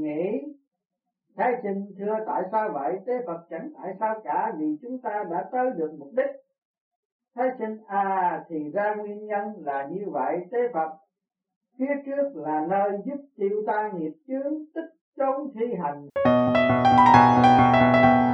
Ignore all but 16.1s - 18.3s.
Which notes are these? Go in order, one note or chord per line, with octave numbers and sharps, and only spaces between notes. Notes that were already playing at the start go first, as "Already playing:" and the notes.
C#5
B2 D#5
B2
E5
B2
G5
B2
B5
A#5
B2 G#5
B2
G5
B2
E5
B2
E5
B2 G5